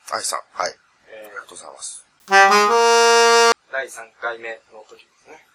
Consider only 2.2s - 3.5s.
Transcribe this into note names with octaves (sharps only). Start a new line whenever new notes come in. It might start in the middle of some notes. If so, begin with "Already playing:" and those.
G3
G#3
A#3